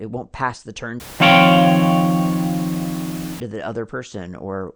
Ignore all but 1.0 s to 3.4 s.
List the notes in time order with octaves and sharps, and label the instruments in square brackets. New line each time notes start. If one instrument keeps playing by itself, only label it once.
[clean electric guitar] D#3 F3 C4 C#5 F5 G5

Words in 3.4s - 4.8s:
to the other person or